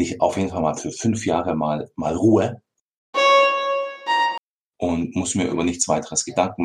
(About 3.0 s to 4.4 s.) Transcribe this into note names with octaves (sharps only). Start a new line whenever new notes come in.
C#5
A#5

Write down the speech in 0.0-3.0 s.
ich auf jeden Fall mal für fünf Jahre mal, mal Ruhe